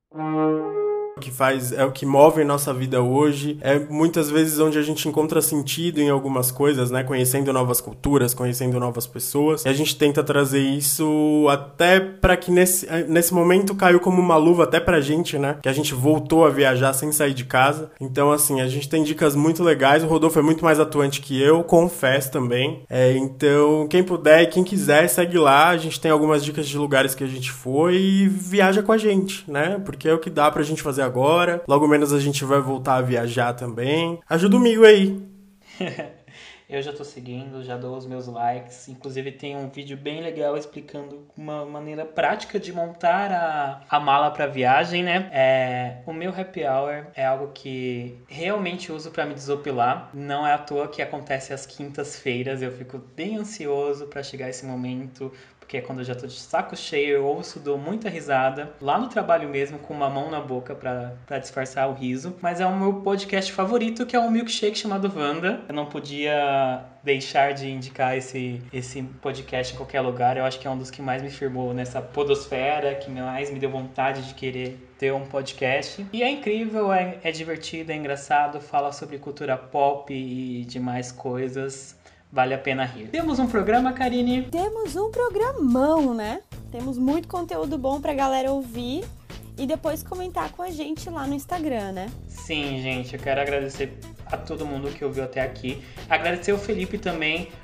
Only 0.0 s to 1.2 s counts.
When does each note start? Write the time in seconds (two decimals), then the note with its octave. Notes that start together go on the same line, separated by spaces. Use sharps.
0.14 D#3
0.59 G#4